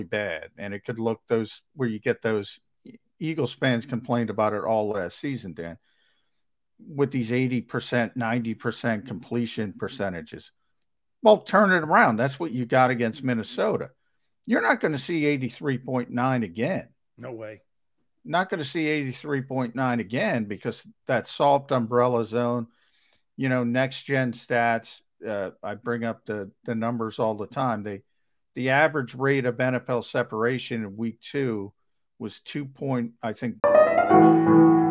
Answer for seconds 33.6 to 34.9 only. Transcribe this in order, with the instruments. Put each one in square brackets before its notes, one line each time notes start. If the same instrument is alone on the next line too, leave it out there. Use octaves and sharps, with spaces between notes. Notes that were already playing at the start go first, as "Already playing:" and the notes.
[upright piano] D5
D#5
E5
F5
A2 E3 F#4 F#5
A2 E3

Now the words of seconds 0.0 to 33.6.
bad. And it could look those where you get those Eagles fans complained about it all last season, Dan, with these 80%, 90% completion percentages. Well, turn it around. That's what you got against Minnesota. You're not going to see 83.9 again. No way. Not going to see 83.9 again because that soft umbrella zone, you know, next gen stats. Uh, I bring up the the numbers all the time. They the average rate of NFL separation in week two was two point, I think,